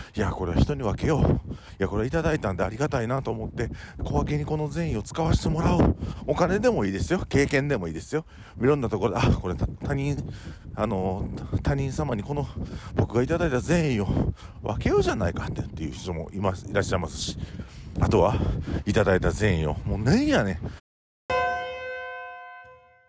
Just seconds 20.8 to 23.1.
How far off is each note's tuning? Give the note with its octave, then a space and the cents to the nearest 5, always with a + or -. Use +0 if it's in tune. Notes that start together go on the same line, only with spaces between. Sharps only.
C5 -45 F5 +40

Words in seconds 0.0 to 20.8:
いや、これは人に分けよう。いや、これいただいたんでありがたいなと思って、小分けにこの善意を使わせてもらおう。お金でもいいですよ。経験でもいいですよ。いろんなところで、あ、これ他人、あの、他人様にこの僕がいただいた善意を分けようじゃないかっていう人もいます、いらっしゃいますし。あとは、いただいた善意を、もう何やね